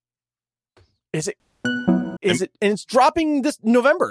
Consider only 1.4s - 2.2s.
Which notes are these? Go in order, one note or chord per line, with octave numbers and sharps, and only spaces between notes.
B2 F#6
F#3 B3 E4